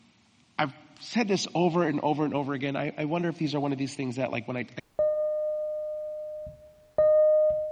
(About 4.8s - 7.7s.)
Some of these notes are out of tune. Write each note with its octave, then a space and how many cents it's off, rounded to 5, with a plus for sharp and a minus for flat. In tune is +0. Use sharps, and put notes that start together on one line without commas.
D#5 -35
D#5 -20